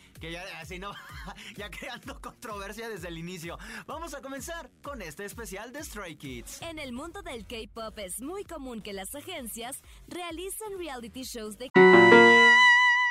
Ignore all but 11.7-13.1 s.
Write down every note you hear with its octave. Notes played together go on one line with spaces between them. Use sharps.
F#3 B5
A#2
A#3